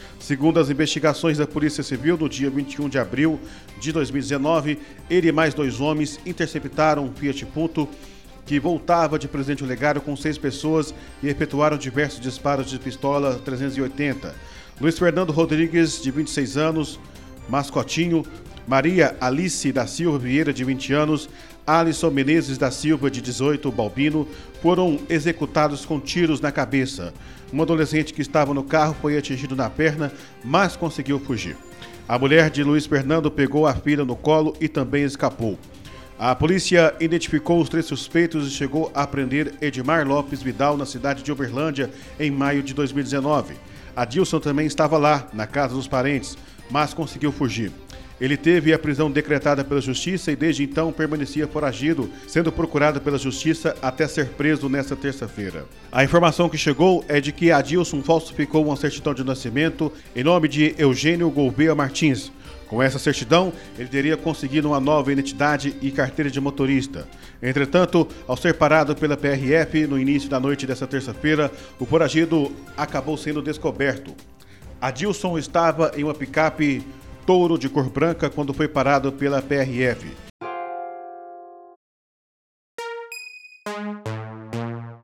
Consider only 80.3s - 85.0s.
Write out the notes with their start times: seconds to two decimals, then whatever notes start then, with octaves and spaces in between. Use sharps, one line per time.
80.41 F4 G4 G#4 C5 F5 F#5
82.78 A#4
83.12 D#7
83.66 G#3
84.06 A2
84.53 A#2